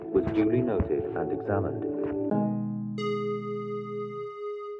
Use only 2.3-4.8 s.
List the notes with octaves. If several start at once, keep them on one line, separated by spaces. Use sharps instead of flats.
B2 D#3 G#3
G#4